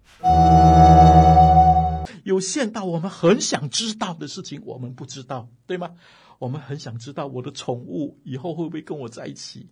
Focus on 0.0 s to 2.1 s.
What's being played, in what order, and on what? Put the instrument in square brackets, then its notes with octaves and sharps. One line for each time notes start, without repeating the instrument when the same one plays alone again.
[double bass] D#2 E3 [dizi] F#5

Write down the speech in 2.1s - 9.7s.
有限到我们很想知道的事情，我们不知道，对吗？我们很想知道我的宠物以后会不会跟我在一起。